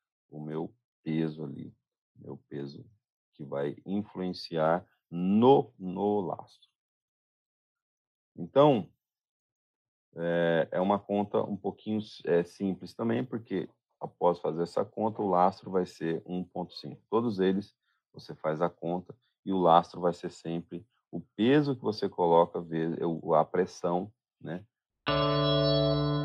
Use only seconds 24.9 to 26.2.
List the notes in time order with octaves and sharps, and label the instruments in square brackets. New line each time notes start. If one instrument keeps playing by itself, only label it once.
[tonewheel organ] C2 C#5 E5 [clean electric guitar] D3